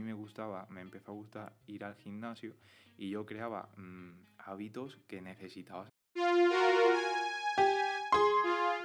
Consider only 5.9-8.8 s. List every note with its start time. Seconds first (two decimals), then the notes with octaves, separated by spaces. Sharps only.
6.15 F4
6.50 F4 F#4 A#4
6.91 G#5
7.58 G4
8.12 G#4 C6
8.43 F4